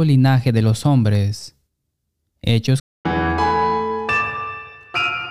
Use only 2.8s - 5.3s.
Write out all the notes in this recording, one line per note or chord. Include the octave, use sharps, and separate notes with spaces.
E2 E3
A3 G#5 B5
D6 A6 E7
E6 F6 D7 D#7 F7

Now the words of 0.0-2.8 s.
el linaje de los hombres, Hechos